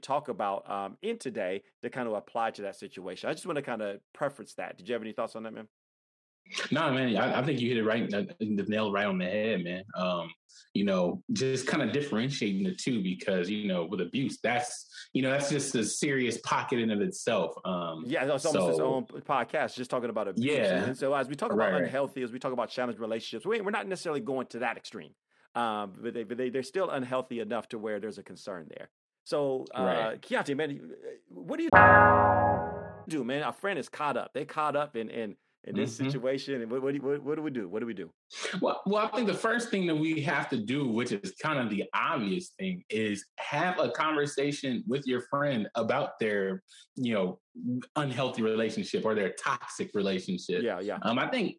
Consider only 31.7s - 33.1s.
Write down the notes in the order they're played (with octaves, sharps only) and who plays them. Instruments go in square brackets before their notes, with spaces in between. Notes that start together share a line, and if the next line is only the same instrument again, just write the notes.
[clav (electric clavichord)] E2 G#2 F#3 G#3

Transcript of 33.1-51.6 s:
do, man? Our friend is caught up. They caught up in in in this mm-hmm. situation? And what, what, do, what, what do we do? What do we do? Well, well, I think the first thing that we have to do, which is kind of the obvious thing, is have a conversation with your friend about their, you know, unhealthy relationship or their toxic relationship. Yeah, yeah. Um, I think,